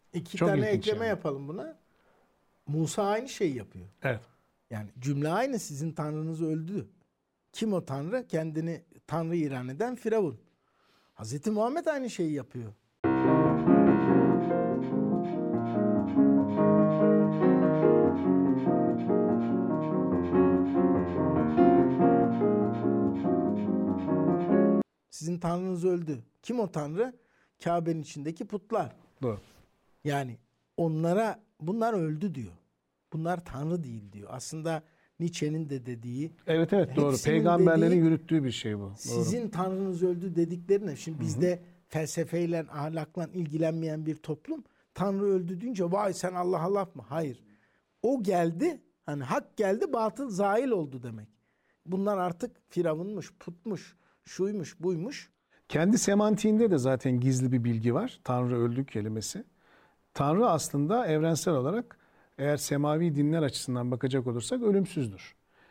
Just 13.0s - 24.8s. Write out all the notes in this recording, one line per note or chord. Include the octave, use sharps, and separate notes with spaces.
C2
C3 D#3
D#2
C#3 F3 G#3 C#4
C2
C3 F#3 A#3 C#4
F3
A#3 F4 C5
C3
D#3 G#3 C4
F3
A#3 D#4
A#2
G#3 D#4
F#2
C#3 G#3 C#4
G#2
D#3 G#3 D#4
D#3
G#3 D#4 A#4
D#3
F#3 C4 F#4
D#3
A#3 F4 G#4
F#2
C#3 F#3
C3
F3 A#3 D#4
A#2
F#3 A#3 D#4 G#4
A#2
F#3 C#4
D#3
F#3 C4
F2
C#3 F#3 C#4 F#4
C#3
F#3 C4 F4
F2
C3 D#3
D#2
C#3 F#3 C4 F4
C3
F3 A#3 C#4
A#2
G#3 D#4 G#4
A#2
G#3 C#4 F4
F#2
F3 C4 D#4 F#4
G#2
F#3 C4 D#4
F#2
D#3 F#3 C#4
F3
G#3 C#4 F#4 C#5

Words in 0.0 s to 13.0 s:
İki Çok tane ekleme yani. yapalım buna. Musa aynı şeyi yapıyor. Evet. Yani cümle aynı sizin tanrınız öldü. Kim o tanrı? Kendini tanrı ilan eden Firavun. Hazreti Muhammed aynı şeyi yapıyor.